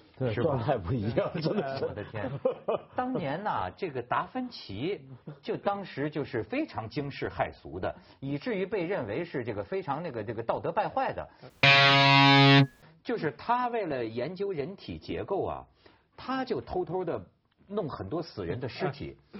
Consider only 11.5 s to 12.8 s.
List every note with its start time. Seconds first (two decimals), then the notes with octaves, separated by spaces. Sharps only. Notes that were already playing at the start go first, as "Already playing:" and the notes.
11.64 C#3